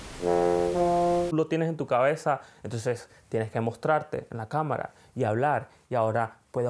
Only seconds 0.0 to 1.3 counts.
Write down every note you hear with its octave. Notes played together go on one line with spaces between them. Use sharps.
F2
F3